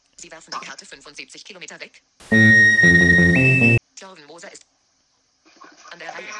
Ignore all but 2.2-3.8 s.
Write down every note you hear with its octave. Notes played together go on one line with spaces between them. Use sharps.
A2 A#6
F2
F2
F2
C3 E7
A#2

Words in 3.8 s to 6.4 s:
Tjörn Moser ist an der Reihe.